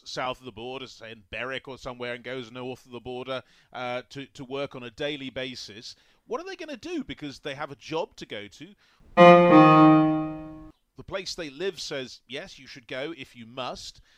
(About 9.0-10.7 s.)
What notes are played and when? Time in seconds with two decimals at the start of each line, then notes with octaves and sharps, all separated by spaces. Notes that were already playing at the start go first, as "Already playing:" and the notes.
9.17 F3
9.50 D#3